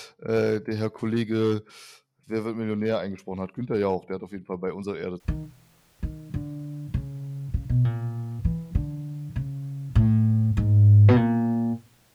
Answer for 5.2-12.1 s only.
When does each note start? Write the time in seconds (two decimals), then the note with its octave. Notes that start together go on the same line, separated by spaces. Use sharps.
5.28 D#3
6.03 D#3
6.34 D3
6.94 C#3
7.54 C#3
7.69 B2
7.85 A#2
8.45 E3
8.75 D3
9.36 C#3
9.95 A2
10.57 G#2
11.08 B2
11.16 A#2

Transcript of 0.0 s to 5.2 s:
äh, der Herr Kollege Wer wird Millionär eingesprochen hat, Günther Jauch, der hat auf jeden Fall bei unserer Erde